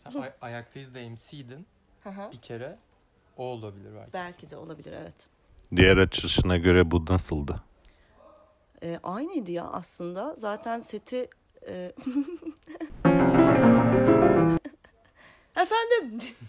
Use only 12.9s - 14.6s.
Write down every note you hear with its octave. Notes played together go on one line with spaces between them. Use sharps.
F3 C#4
C2
C2 E4
A#1 C#4
C4
A#2 A#3
A#2 C4
G3 C4
C#3 E4
G3 F4
E3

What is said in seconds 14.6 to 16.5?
Efendim?